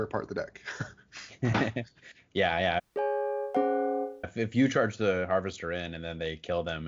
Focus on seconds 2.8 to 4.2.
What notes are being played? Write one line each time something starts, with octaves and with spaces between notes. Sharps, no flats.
G#4 C#5 G#5
C#4 G#4 C5 F#5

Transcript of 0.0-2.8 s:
apart the deck. yeah, yeah.